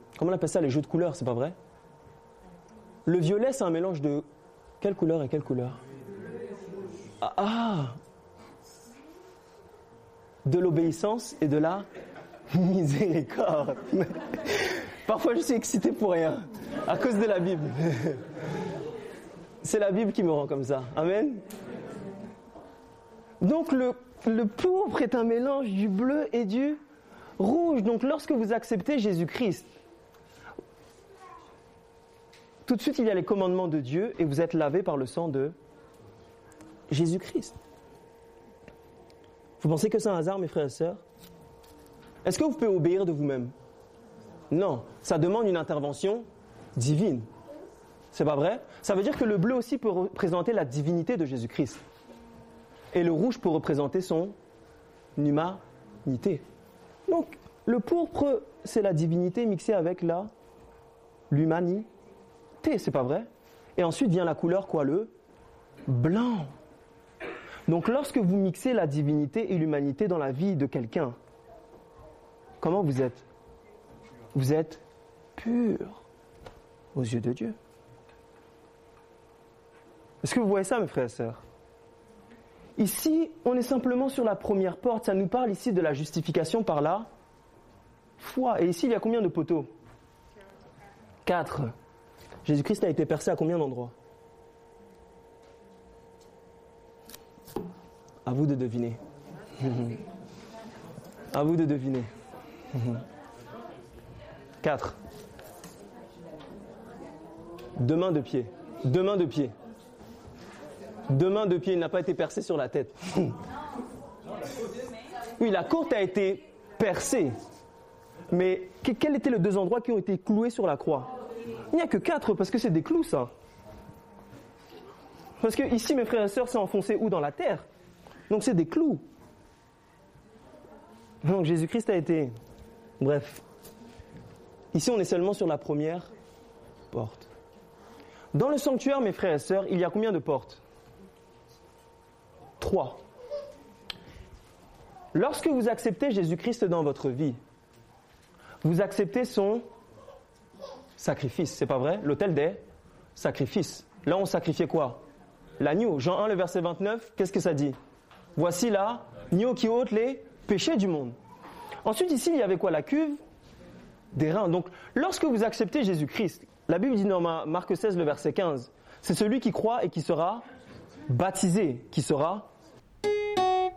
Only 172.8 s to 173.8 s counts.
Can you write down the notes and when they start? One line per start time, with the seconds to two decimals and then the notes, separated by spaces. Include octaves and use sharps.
173.04 G#4
173.37 F#4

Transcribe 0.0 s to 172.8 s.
Comment on appelle ça Les jeux de couleurs, c'est pas vrai? Le violet, c'est un mélange de... Quelle couleur et quelle couleur? Ah, ah De l'obéissance et de la miséricorde. Parfois, je suis excité pour rien, à cause de la Bible. C'est la Bible qui me rend comme ça. Amen. Donc, le, le pourpre est un mélange du bleu et du rouge. Donc, lorsque vous acceptez Jésus-Christ, tout de suite, il y a les commandements de Dieu et vous êtes lavé par le sang de Jésus-Christ. Vous pensez que c'est un hasard, mes frères et sœurs? Est-ce que vous pouvez obéir de vous-même Non, ça demande une intervention divine. C'est pas vrai Ça veut dire que le bleu aussi peut représenter la divinité de Jésus-Christ. Et le rouge peut représenter son humanité. Donc, le pourpre, c'est la divinité mixée avec la l'humanité, c'est pas vrai Et ensuite vient la couleur quoi Le blanc. Donc lorsque vous mixez la divinité et l'humanité dans la vie de quelqu'un, comment vous êtes? Vous êtes pur aux yeux de Dieu. Est-ce que vous voyez ça, mes frères et sœurs? Ici, on est simplement sur la première porte. Ça nous parle ici de la justification par la foi. Et ici, il y a combien de poteaux? Quatre. Jésus-Christ a été percé à combien d'endroits? À vous de deviner. à vous de deviner. Quatre. Deux mains de pied. Deux mains de pied. Deux mains de pied, il n'a pas été percé sur la tête. oui, la côte a été percée. Mais quels étaient les deux endroits qui ont été cloués sur la croix? Il n'y a que quatre parce que c'est des clous, ça. Parce que ici, mes frères et sœurs, c'est enfoncé où? Dans la terre. Donc c'est des clous. Donc Jésus-Christ a été... Bref. Ici, on est seulement sur la première porte. Dans le sanctuaire, mes frères et sœurs, il y a combien de portes? Trois. Lorsque vous acceptez Jésus-Christ dans votre vie, vous acceptez son sacrifice, c'est pas vrai? L'autel des sacrifices. Là, on sacrifiait quoi? L'agneau. Jean 1, le verset 29, qu'est-ce que ça dit? Voici là, l'agneau qui ôte les péchés du monde. Ensuite, ici, il y avait quoi? La cuve des reins. Donc, lorsque vous acceptez Jésus-Christ, la Bible dit dans Marc 16, le verset 15, c'est celui qui croit et qui sera baptisé, qui sera